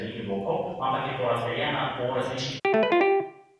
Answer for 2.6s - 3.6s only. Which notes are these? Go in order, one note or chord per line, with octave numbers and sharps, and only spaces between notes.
G4
A3
B4
F4
G4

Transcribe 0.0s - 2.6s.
velikih blokov, ampak je porazdeljena po različnih